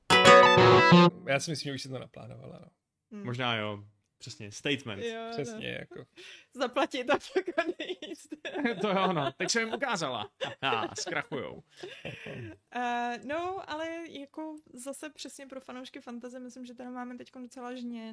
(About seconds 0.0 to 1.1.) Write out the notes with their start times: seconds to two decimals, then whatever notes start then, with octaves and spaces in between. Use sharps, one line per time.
0.10 F#3 B4
0.25 B3 F#4 C#5
0.43 A5 B5
0.57 A#2 F#3
0.78 E4
0.92 F3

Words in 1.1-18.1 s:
Já si myslím, že už si to naplánovala. No. Hmm. Možná jo, přesně, statement. Jo, Přesně, jako. No. Zaplatit a pak odejít. to jo, no, teď jsem jim ukázala. A zkrachujou. Uh, no, ale jako zase přesně pro fanoušky fantazie myslím, že teda máme teď docela žně,